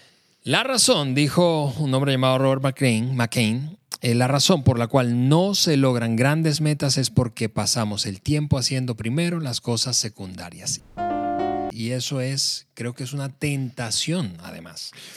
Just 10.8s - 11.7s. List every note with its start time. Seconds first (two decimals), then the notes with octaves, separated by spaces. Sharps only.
10.97 G#2 F4
11.10 D4
11.23 F4
11.38 G#2 F#4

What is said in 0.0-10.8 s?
La razón, dijo un hombre llamado Robert McCain, McCain eh, la razón por la cual no se logran grandes metas es porque pasamos el tiempo haciendo primero las cosas secundarias.